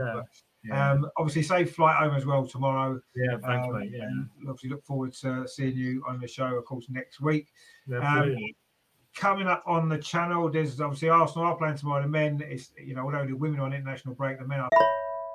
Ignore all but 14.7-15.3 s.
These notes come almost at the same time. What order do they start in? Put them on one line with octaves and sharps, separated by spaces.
E5 B5 C#5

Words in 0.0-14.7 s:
Yeah. But, Yeah, um, obviously, safe flight home as well tomorrow. yeah thanks, Um, mate. Yeah, Obviously, look forward to seeing you on the show, of course, next week. yeah um. Coming up on the channel, there's obviously Arsenal are playing tomorrow. The men, it's you know, although the women are on international break, the men are